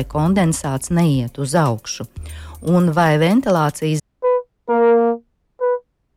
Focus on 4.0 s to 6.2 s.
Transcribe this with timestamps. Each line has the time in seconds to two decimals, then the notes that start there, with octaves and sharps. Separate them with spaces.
4.23 B4
4.69 A#3 A#4
5.61 B4